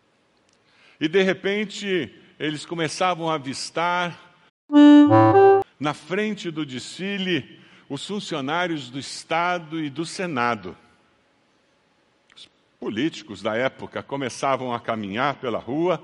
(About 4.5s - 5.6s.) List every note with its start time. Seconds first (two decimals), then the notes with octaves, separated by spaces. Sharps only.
4.72 D4
5.09 A2
5.33 G4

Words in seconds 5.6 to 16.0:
na frente do desfile, os funcionários do Estado e do Senado. Os políticos da época começavam a caminhar pela rua,